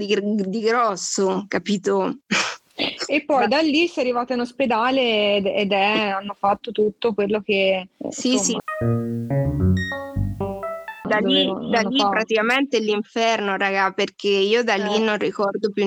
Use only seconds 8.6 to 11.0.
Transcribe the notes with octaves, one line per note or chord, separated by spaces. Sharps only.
D#5
A#2
C#3
D2
F#2
A#6
C#4
G1
G3
E5
A5